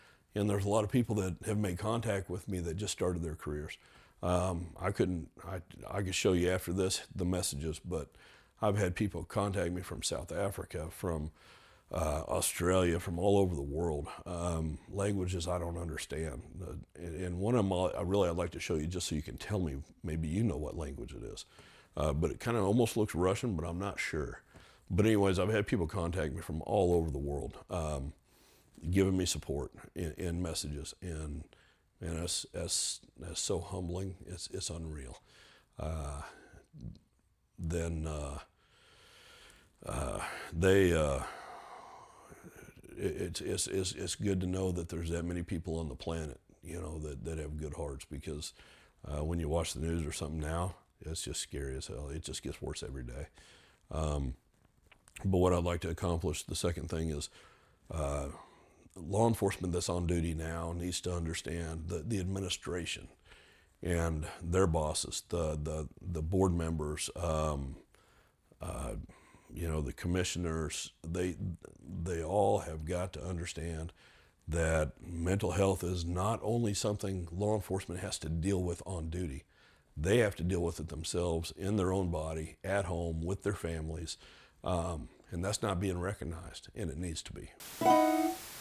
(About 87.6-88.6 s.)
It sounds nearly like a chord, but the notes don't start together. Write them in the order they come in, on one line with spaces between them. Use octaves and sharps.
E4 F#5 D#4